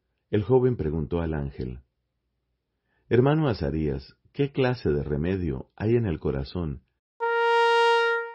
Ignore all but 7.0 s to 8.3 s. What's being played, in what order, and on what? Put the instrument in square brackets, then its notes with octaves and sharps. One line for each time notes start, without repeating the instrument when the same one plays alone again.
[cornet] A#4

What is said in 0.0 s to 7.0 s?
el joven preguntó al ángel, Hermano Azarías, ¿qué clase de remedio hay en el corazón,